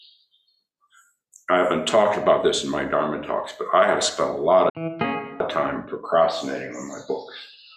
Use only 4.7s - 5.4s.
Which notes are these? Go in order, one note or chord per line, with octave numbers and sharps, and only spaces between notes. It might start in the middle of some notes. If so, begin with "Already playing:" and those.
E3
A#3 C#4 G#4